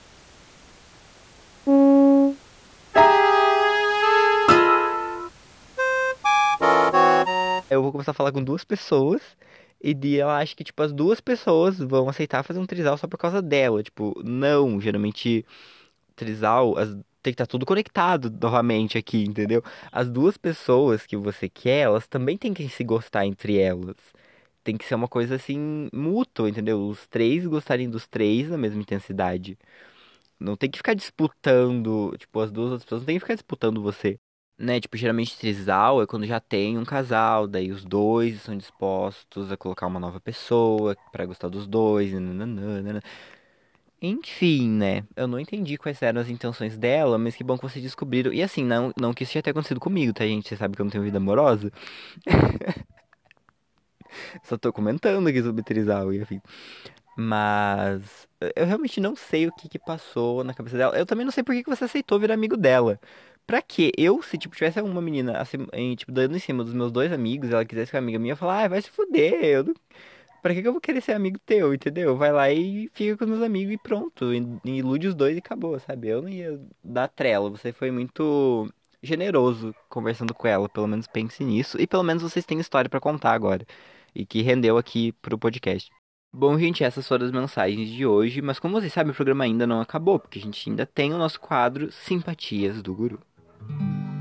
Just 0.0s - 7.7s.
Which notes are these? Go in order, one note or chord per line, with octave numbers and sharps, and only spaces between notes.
C#4
G4 G#4 E5 A#5
A4
F4 A4 B4 D#5 E6
C5
G#5 D6
E3 C#4 F4 A4 A#4 D#5
E3 C4 F#4 C#5
F#3 A#5